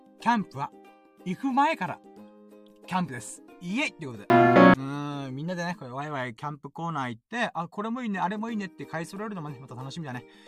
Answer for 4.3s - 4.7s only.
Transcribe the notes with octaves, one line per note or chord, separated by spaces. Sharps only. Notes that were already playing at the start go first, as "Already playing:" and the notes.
Already playing: B2 F4
F#3 C#4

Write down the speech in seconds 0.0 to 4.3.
キャンプは行く前から、キャンプです。イエイってことで。